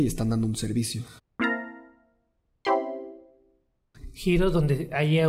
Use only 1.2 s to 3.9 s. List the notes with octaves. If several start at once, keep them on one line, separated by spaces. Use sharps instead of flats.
A#3 C4 E4 F5 A5 A#5
C4 C#4 E4 G4 B5 C6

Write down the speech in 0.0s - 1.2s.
y están dando un servicio.